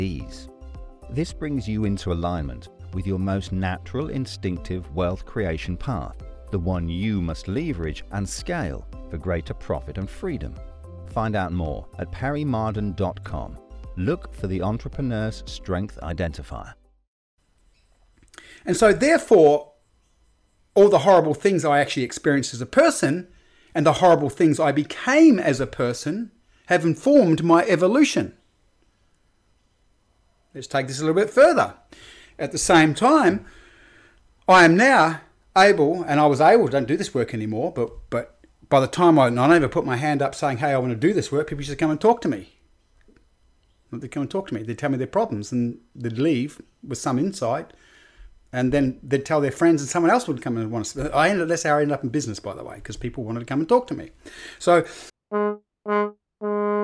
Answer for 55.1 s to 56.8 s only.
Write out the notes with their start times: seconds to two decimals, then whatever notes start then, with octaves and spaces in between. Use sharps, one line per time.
55.32 G#3
55.87 G#3
56.43 G#3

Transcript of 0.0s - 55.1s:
ease. This brings you into alignment with your most natural instinctive wealth creation path, the one you must leverage and scale for greater profit and freedom. Find out more at perrymarden.com. Look for the Entrepreneur's Strength Identifier. And so, therefore, all the horrible things I actually experienced as a person and the horrible things I became as a person have informed my evolution. Let's take this a little bit further. At the same time, I am now able, and I was able, don't do this work anymore, but, but by the time I not even put my hand up saying, hey, I want to do this work, people just come and talk to me. They'd come and talk to me. They'd tell me their problems and they'd leave with some insight. And then they'd tell their friends and someone else would come and want to. I ended, that's how I ended up in business, by the way, because people wanted to come and talk to me. So